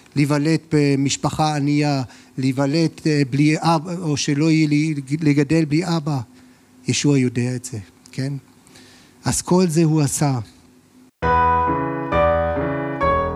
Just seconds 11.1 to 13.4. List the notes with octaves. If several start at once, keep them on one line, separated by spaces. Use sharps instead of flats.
E2 B4 B5
C#3 E3
E2 D5 D6
C#3 E3
E1 C#5 C#6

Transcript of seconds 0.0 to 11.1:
להיוולד במשפחה ענייה, להיוולד אה, בלי אבא, או שלא יהיה לי לגדל בלי אבא. ישוע יודע את זה, כן? אז כל זה הוא עשה.